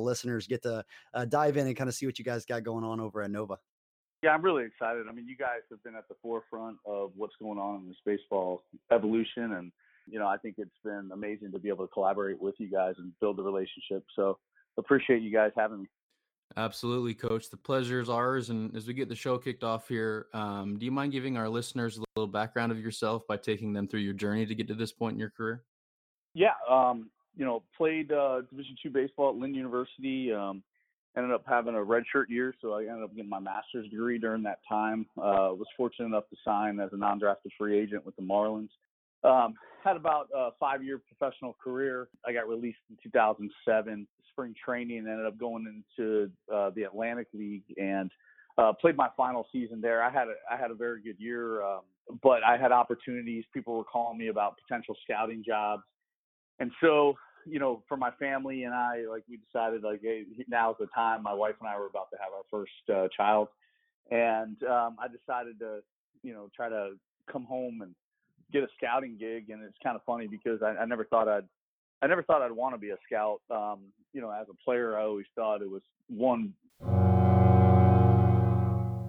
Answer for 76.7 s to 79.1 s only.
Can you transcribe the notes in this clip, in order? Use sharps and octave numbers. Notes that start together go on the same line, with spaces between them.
F#2 A#2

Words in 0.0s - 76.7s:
listeners get to uh, dive in and kind of see what you guys got going on over at Nova. Yeah, I'm really excited. I mean, you guys have been at the forefront of what's going on in this baseball evolution, and you know, I think it's been amazing to be able to collaborate with you guys and build the relationship. So appreciate you guys having me. Absolutely, Coach. The pleasure is ours. And as we get the show kicked off here, um, do you mind giving our listeners a little background of yourself by taking them through your journey to get to this point in your career? Yeah, um, you know, played uh, Division two baseball at Lynn University. Um, ended up having a redshirt year, so I ended up getting my master's degree during that time. Uh, was fortunate enough to sign as a non-drafted free agent with the Marlins. Um, had about a five year professional career. I got released in 2007, spring training, ended up going into uh, the Atlantic League and uh, played my final season there. I had a, I had a very good year, um, but I had opportunities. People were calling me about potential scouting jobs. And so, you know, for my family and I, like we decided like, hey, now's the time. My wife and I were about to have our first uh, child. And um, I decided to, you know, try to come home and get a scouting gig, and it's kind of funny because I, I never thought I'd I never thought I'd want to be a scout. Um, you know, as a player, I always thought it was one,